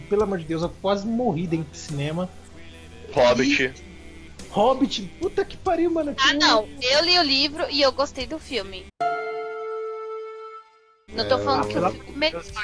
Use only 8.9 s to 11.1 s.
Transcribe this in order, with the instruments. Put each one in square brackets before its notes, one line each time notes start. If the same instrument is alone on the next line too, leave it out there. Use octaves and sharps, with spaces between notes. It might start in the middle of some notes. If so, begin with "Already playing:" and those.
[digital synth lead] A4 [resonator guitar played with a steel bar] F5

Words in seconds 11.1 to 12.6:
Não tô É, falando que o filme é melhor,